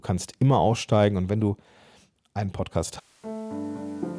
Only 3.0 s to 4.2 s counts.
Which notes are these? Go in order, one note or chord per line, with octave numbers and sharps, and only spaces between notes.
A3
G2
G2
F3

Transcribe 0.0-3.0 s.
kannst immer aussteigen und wenn du einen Podcast